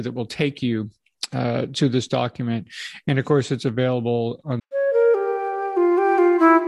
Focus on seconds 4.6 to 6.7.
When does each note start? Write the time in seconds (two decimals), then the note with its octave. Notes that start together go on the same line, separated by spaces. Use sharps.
4.72 C#5
4.93 A#4
5.14 G4
5.77 F4
5.98 G4
6.18 F4
6.40 E4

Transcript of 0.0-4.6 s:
that will take you uh, to this document. And of course, it's available on